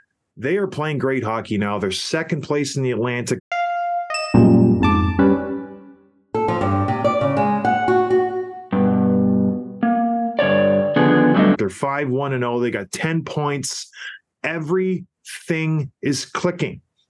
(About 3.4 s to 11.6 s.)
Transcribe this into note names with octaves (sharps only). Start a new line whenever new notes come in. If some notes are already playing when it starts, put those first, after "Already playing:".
F5
D#5 E7
F#2 A#2 G3 G#3
F2 G#2 A5 D6
G3 C#4 B4
A4
F3
G2
C3
D5
C#3
G#3
F#5
F#4
F#4
G2 B2
A#3
G2 D3 C#5 D5
D3 D#3 F3 B3 D4 G#4
F#3 G3 A3 A#3 D4 D#5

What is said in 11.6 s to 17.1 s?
They're 5 1 0. They got 10 points. Everything is clicking.